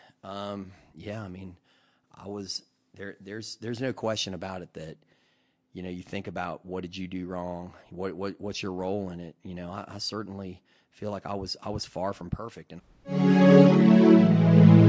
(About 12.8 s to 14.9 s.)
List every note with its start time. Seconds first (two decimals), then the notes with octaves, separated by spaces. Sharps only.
13.03 D3 F#3 C#4 G#4 C#5
13.57 F#3 A3 E4
14.12 A2 E3 G#3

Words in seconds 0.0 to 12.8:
um, yeah, I mean, I was there. There's there's no question about it that you know you think about what did you do wrong, what what what's your role in it. You know, I, I certainly feel like I was I was far from perfect, and